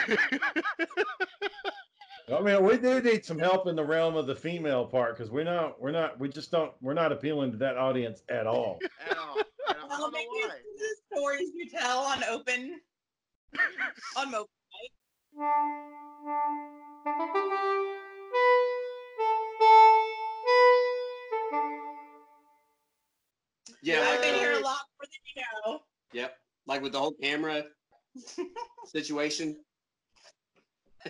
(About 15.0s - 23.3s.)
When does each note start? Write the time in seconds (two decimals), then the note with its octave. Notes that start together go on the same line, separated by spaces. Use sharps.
15.35 D4
16.21 D4
17.06 D4
17.19 E4
17.34 G4
17.49 G4
18.33 B4
19.19 A4
19.61 A4
20.46 B4
21.32 A4
21.52 D4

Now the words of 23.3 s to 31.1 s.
Yeah, I've been like, here uh, a lot more than you know. Yep. Like with the whole camera situation.